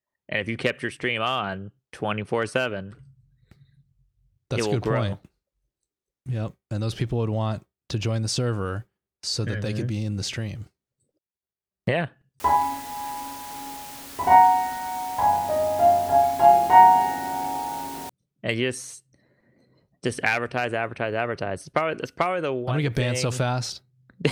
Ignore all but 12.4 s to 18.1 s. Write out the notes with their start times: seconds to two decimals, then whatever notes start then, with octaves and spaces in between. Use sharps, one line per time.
12.44 G#5 B5
14.19 B5
14.27 F#5 A#5
15.18 G#5 B5
15.49 D#5
15.79 F5
16.09 F5 G#5
16.39 F5 G#5
16.70 F#5 A#5